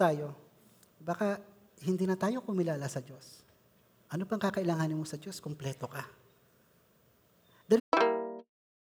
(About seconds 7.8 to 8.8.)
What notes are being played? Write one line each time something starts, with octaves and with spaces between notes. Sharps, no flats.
G3 A#3 E4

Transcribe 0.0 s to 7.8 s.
tayo, baka hindi na tayo kumilala sa Diyos. Ano pang kakailanganin mo sa Diyos? Kumpleto ka. The